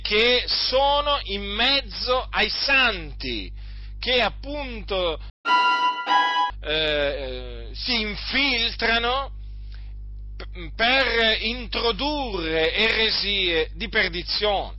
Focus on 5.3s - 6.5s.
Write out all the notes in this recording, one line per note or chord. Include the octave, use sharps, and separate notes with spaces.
B5 F6
G#5 B5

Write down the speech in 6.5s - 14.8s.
eh, eh, si infiltrano per introdurre eresie di perdizione